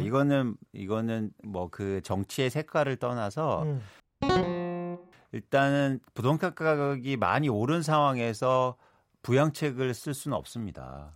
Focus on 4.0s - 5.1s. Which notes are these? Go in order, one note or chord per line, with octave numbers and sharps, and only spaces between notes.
C#4
F#4
F#3
F3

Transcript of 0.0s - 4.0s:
이거는 이거는 뭐 그 정치의 색깔을 떠나서 음.